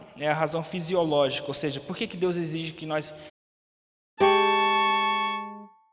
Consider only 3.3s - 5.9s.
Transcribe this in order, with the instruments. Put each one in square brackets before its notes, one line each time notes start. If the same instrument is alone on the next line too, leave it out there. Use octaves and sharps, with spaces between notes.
[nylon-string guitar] G#3 G4 [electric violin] A5 [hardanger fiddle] C#6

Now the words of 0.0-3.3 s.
é a razão fisiológica, ou seja, por que, que Deus exige que nós